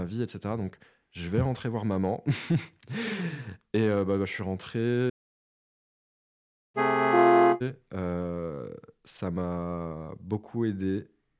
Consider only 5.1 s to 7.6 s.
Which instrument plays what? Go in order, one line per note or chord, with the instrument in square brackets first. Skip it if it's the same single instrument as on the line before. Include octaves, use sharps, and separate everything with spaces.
[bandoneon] C3 A3 G#4
[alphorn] F4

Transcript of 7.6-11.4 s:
euh, ça m'a beaucoup aidé